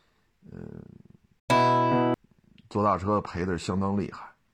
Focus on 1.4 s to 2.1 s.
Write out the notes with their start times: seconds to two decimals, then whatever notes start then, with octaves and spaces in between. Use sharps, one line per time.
1.50 B2 E4
1.91 B2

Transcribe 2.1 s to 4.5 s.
做大车赔的相当厉害。